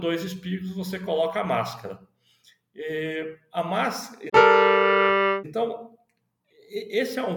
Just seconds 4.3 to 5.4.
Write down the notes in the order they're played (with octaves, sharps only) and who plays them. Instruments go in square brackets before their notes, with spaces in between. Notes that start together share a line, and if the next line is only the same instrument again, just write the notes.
[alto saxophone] G3 [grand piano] A4 A#4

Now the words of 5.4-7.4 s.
então, esse é um